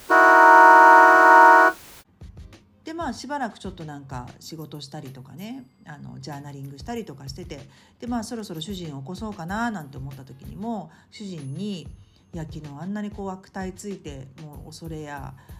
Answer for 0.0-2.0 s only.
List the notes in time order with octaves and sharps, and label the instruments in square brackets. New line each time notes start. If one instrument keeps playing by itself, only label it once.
[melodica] D#4 E4 F#4 A#4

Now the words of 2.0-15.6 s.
でまあしばらくちょっとなんか仕事したりとかねあのジャーナリングしたりとかしててでまあそろそろ主人を起こそうかななんて思った時にも主人に「いや昨日あんなにこう悪態ついてもう恐れや